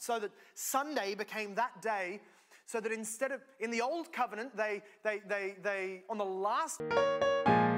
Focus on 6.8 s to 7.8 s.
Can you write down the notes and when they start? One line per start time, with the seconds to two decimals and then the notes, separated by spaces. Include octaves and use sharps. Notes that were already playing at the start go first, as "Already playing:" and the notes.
Already playing: D#3 A#3
6.91 A#4
6.97 C#5
7.21 C#5
7.46 A#2 F3 G#3 G#5